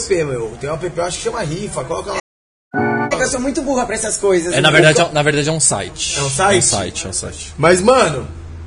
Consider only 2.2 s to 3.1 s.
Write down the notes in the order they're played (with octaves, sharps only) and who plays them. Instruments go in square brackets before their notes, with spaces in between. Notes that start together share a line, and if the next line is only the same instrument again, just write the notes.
[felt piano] A#2 C#3 [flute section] D4 F#5 F#6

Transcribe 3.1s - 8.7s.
É que eu sou muito burra pra essas coisas. É, na né? verdade, é, na verdade é um site. É um site? É um site, é um site. Mas, mano,